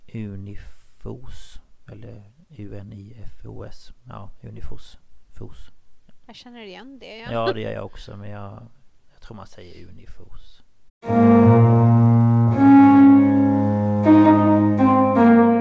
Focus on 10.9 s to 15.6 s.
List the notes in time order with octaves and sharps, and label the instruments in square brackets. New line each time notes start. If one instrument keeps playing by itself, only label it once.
[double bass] G#2 [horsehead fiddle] A#3
[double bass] A#2
[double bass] G#2 [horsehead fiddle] C#4
[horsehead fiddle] D#4
C4
A#3